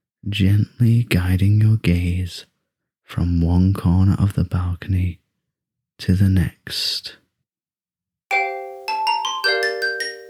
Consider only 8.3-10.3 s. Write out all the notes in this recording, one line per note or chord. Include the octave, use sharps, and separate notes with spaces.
G4 C5 F5 G5
A5
A#5
C6
G4 A#4 D5 F5 G6
A6
G6
A#6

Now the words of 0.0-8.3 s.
gently guiding your gaze from one corner of the balcony to the next.